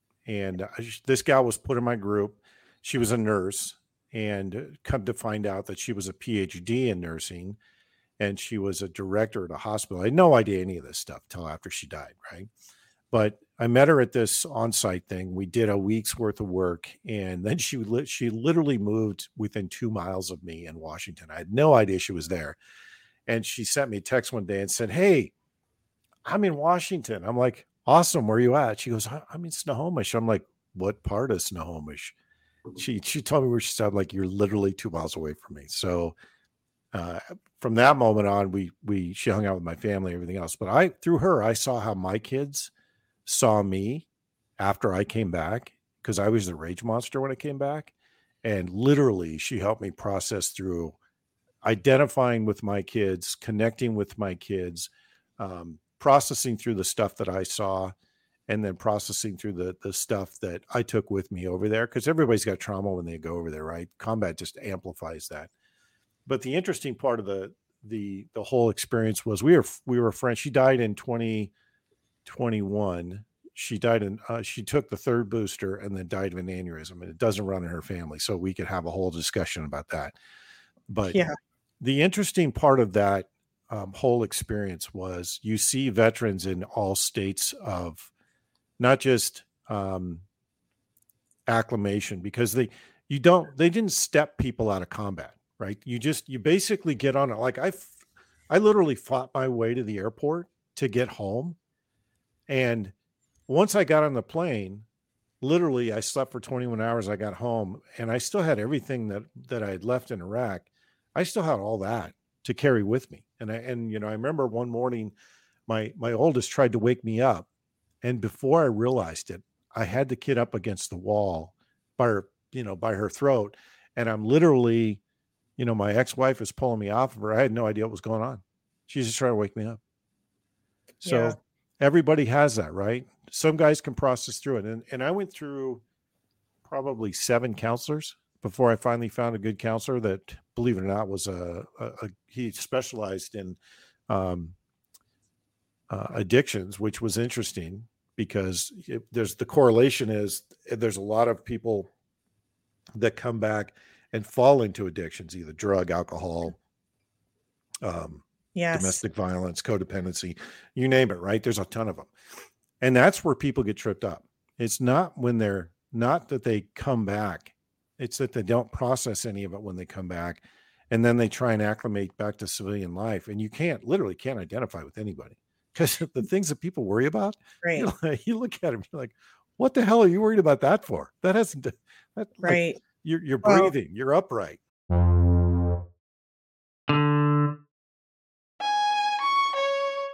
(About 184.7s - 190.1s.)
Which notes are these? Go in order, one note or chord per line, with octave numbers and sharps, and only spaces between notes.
F2
D3
G#5
C#6
C#5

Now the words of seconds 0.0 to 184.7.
and I, this gal was put in my group she was a nurse and come to find out that she was a phd in nursing and she was a director at a hospital. I had no idea any of this stuff till after she died, right? But I met her at this on-site thing. We did a week's worth of work, and then she li- she literally moved within two miles of me in Washington. I had no idea she was there, and she sent me a text one day and said, "Hey, I'm in Washington." I'm like, "Awesome, where are you at?" She goes, "I- "I'm in Snohomish." I'm like, "What part of Snohomish?" She she told me where she said, I'm like, "You're literally two miles away from me." So uh, from that moment on, we we she hung out with my family, everything else. But I through her, I saw how my kids saw me after I came back because I was the rage monster when I came back, and literally she helped me process through identifying with my kids, connecting with my kids, um, processing through the stuff that I saw, and then processing through the the stuff that I took with me over there because everybody's got trauma when they go over there, right? Combat just amplifies that. But the interesting part of the the the whole experience was we were we were friends. She died in 2021. She died in uh, she took the third booster and then died of an aneurysm, and it doesn't run in her family, so we could have a whole discussion about that. But Yeah. the interesting part of that um, whole experience was you see veterans in all states of not just um, acclimation because they you don't they didn't step people out of combat right you just you basically get on it like i i literally fought my way to the airport to get home and once i got on the plane literally i slept for 21 hours i got home and i still had everything that that i had left in iraq. I still had all that to carry with me. And i and you know i remember one morning my my oldest tried to wake me up and before i realized it i had the kid up against the wall by her you know by her throat and i'm literally you know my ex-wife was pulling me off of her. I had no idea what was going on. She's just trying to wake me up. So Yeah. Everybody has that right? Some guys can process through it. And, and i went through probably seven counselors before i finally found a good counselor that believe it or not was a, a, a he specialized in um, uh, addictions which was interesting because it, there's the correlation is eh, there's a lot of people that come back and fall into addictions either drug alcohol um, Yes. domestic violence, codependency, you name it, right? There's a ton of them. And that's where people get tripped up. It's not when they're not that they come back, it's that they don't process any of it when they come back. And then they try and acclimate back to civilian life. And you can't literally can't identify with anybody because the things that people worry about, Right. you, know, you look at them, you're like, what the hell are you worried about that for? That hasn't, that, like, Right. you're, you're Well, breathing, you're upright.